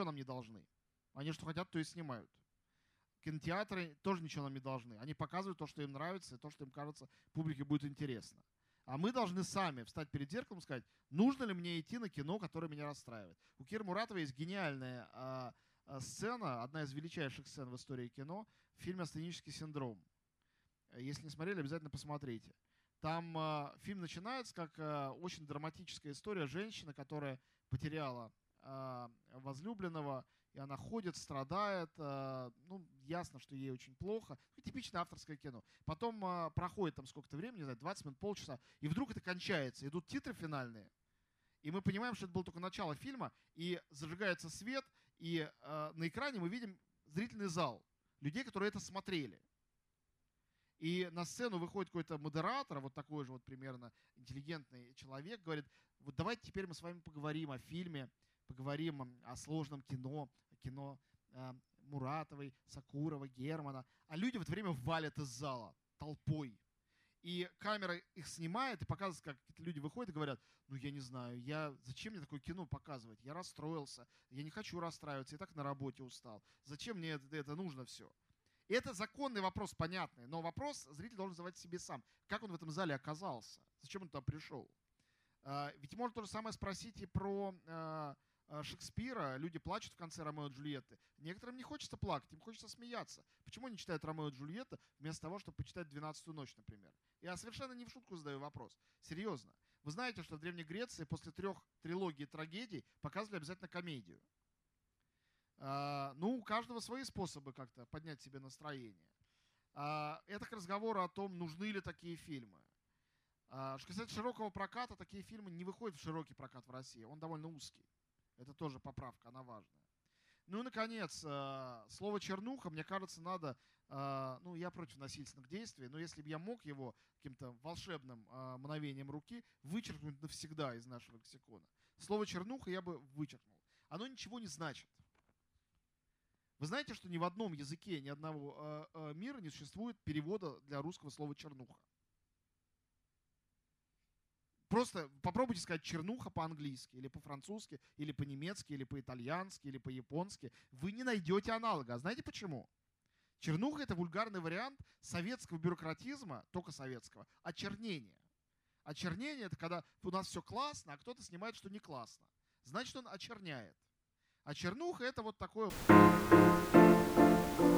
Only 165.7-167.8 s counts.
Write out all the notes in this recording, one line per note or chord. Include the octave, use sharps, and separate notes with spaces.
G#2 F3 G#3
G#2 F3 G#3
F3 A3 D4 F4
F3 A3 D4 F4
F3 B3 D4